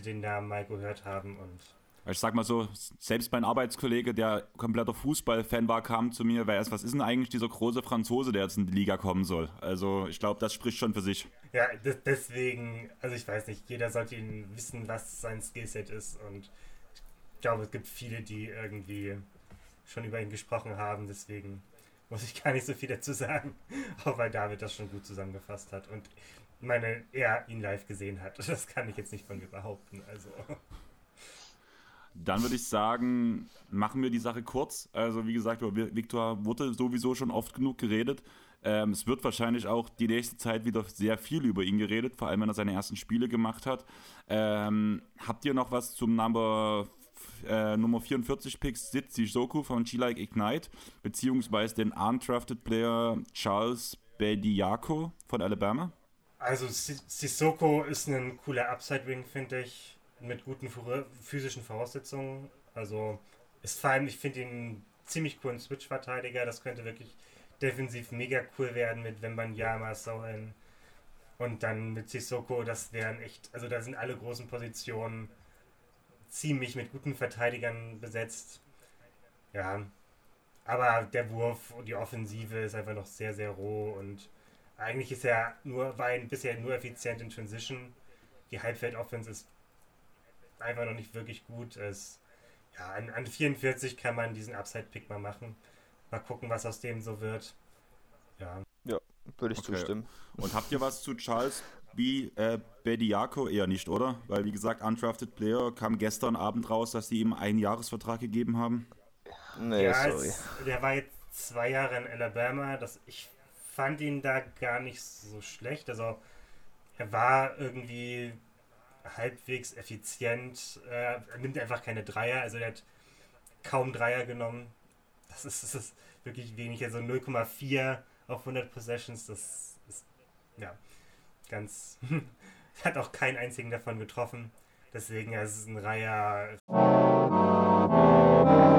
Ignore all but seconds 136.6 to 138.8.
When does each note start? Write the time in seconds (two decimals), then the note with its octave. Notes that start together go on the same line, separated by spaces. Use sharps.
136.71 C3 D#3 F#3 A3
137.28 G2 F#3 A3 D#4
137.84 E2 C3 E3 A3
138.41 F#2 D#3 G3 C4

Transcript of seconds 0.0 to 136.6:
den Namen mal gehört haben und ich sag mal so, selbst mein Arbeitskollege, der kompletter Fußballfan war, kam zu mir, weil er was ist denn eigentlich dieser große Franzose, der jetzt in die Liga kommen soll? Also ich glaube, das spricht schon für sich. Ja, deswegen, also ich weiß nicht, jeder sollte ihn wissen, was sein Skillset ist und ich glaube, es gibt viele, die irgendwie schon über ihn gesprochen haben, deswegen muss ich gar nicht so viel dazu sagen, auch weil David das schon gut zusammengefasst hat und meine, er ihn live gesehen hat. Das kann ich jetzt nicht von mir behaupten, also... Dann würde ich sagen, machen wir die Sache kurz. Also wie gesagt, über Viktor wurde sowieso schon oft genug geredet. Ähm, es wird wahrscheinlich auch die nächste Zeit wieder sehr viel über ihn geredet, vor allem wenn er seine ersten Spiele gemacht hat. Ähm, habt ihr noch was zum Number, äh, Nummer 44 Picks Sitzi Soku von G-Like Ignite, beziehungsweise den undrafted Player Charles Bediako von Alabama? Also Sissoko ist ein cooler Upside-Wing, finde ich mit guten physischen Voraussetzungen. Also ist vor allem, ich finde ihn einen ziemlich coolen Switch-Verteidiger. Das könnte wirklich defensiv mega cool werden mit Wembanyama, Sohen und dann mit Sissoko. Das wären echt, also da sind alle großen Positionen ziemlich mit guten Verteidigern besetzt. Ja, aber der Wurf und die Offensive ist einfach noch sehr, sehr roh und eigentlich ist er nur, war er bisher nur effizient in Transition. Die Halbfeld-Offense ist einfach noch nicht wirklich gut. Es, ja, an, an 44 kann man diesen Upside-Pick mal machen. Mal gucken, was aus dem so wird. ja. Ja, würde ich Okay. zustimmen. Und habt ihr was zu Charles B. Äh, Bediako? Eher nicht, oder? Weil, wie gesagt, Undrafted Player kam gestern Abend raus, dass die ihm einen Jahresvertrag gegeben haben. Nee, ja, sorry. es, der war jetzt zwei Jahre in Alabama. Das, ich fand ihn da gar nicht so schlecht. Also er war irgendwie halbwegs effizient. Äh, er nimmt einfach keine Dreier. Also er hat kaum Dreier genommen. Das ist, das ist wirklich wenig. Also 0,4 auf 100 Possessions. Das ist ja ganz. hat auch keinen einzigen davon getroffen. Deswegen ja, es ist ein reiner,